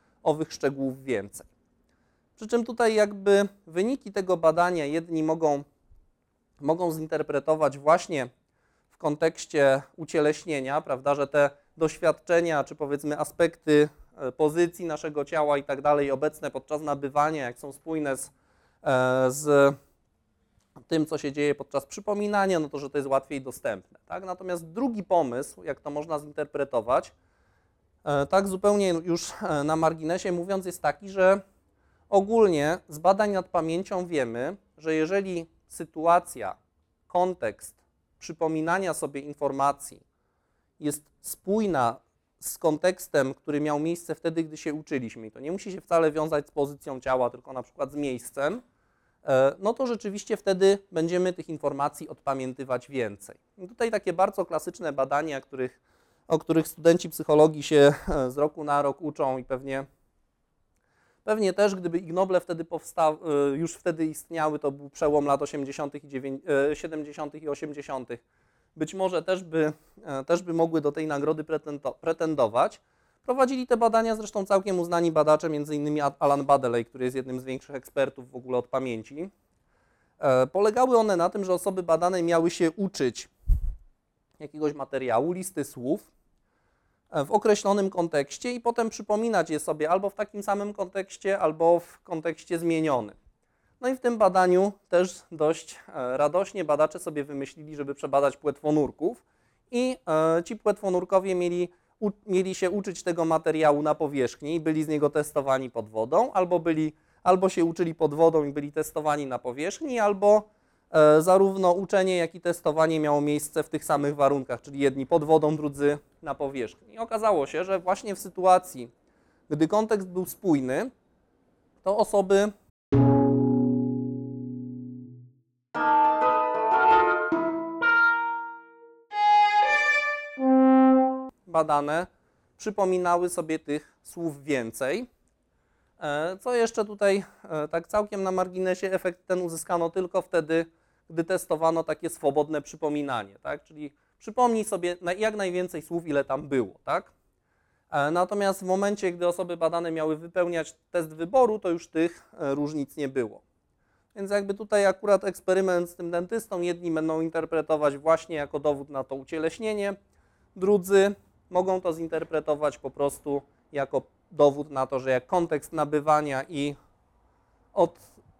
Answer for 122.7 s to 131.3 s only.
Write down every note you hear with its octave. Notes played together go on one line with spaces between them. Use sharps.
B2 B3 C#4 E4 G#4
A#3 D#4 A5
A5
B4 B5 D#6
A3
F#4 A4 A#4
F4 D#5
E4
A#4
G#4
D5
C4